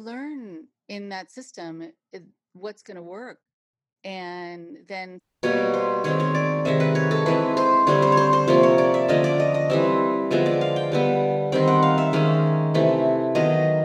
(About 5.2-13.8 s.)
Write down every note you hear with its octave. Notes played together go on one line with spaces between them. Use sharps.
B2 G3 A#3 C#5
C5
D#3 G#3 C4 C#5
C#5
D5
C3 D#3 G#3 E5
B4
C#5
A4
E3 G#3 C4 B4
C5
D3 G3 C4 C#5
C5
C#5
C5
C5
C3 F3 A#3 C#5
C#5
D5
E5
D3 F3 A#3 C#4 D#5
D5
D#5
D#5
E3 G3 C4 E5
D3 F3 G#3 B3 E5
D5
F5
G5
D3 G3 B3
D#3 G3 C4 G5
F#5
F5
E5
D#3 G#3 C#4
C3 E3 A3
D#3 F#3 B3 D#5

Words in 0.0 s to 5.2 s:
learn in that system it, what's going to work. And then